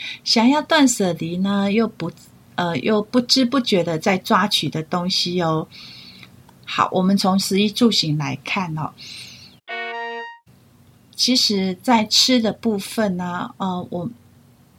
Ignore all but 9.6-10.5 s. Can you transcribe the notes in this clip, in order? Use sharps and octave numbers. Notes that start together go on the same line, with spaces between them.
F#4 A#4 F5
A#5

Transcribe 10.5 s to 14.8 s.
其实，在吃的部分呢，呃，我